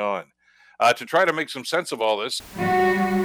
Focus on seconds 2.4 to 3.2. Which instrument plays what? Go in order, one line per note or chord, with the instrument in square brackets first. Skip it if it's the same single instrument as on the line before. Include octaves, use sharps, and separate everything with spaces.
[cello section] G3 F#4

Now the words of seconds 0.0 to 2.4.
on? Uh, to try to make some sense of all this,